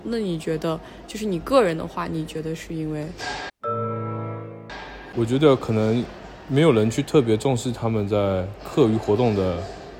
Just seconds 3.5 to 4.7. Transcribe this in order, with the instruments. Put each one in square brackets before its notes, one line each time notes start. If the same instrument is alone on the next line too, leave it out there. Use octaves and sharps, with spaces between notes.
[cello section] A2 C#3 E3 [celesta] A#4 D5 E6